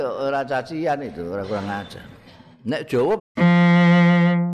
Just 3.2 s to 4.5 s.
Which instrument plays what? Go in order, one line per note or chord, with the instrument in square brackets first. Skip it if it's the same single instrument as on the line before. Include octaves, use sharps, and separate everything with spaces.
[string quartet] F3